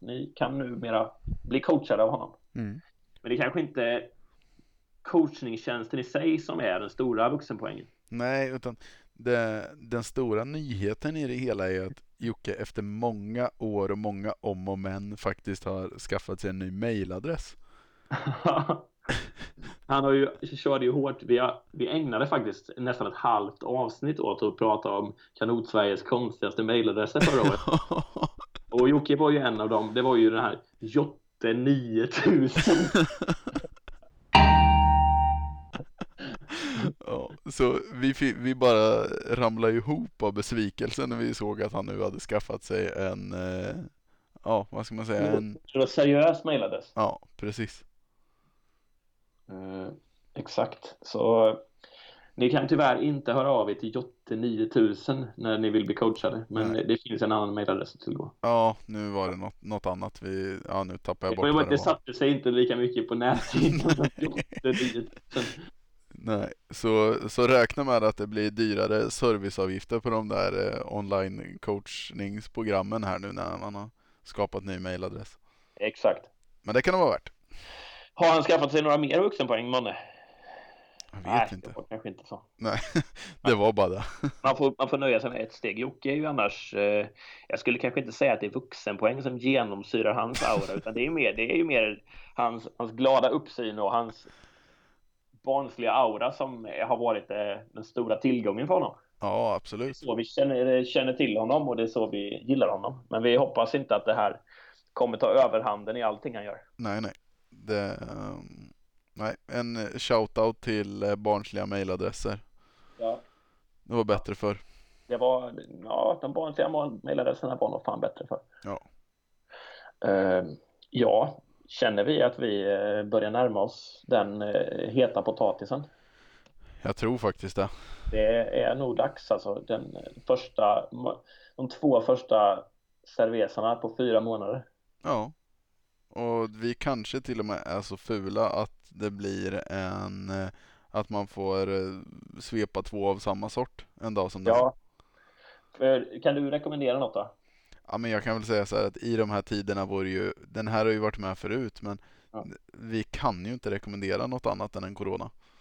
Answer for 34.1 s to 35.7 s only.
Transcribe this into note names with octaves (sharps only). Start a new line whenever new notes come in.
D2 D#3 G3 G5 A#5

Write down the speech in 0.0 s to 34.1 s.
Ni kan numera bli coachade av honom. Mm. Men det kanske inte coachningstjänsten i sig som är den stora vuxenpoängen. Nej, utan det, den stora nyheten i det hela är att Jocke efter många år och många om och men faktiskt har skaffat sig en ny mailadress. Han har ju, körde ju hårt. Vi, har, vi ägnade faktiskt nästan ett halvt avsnitt åt att prata om Kanot-Sveriges konstigaste mailadresser förra året. och Jocke var ju en av dem. Det var ju den här Jotte 9000.